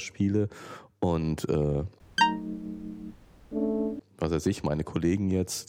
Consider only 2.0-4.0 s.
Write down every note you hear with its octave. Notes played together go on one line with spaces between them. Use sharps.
F#3 A3 D#4 A#5 G6
A3 C#4 D4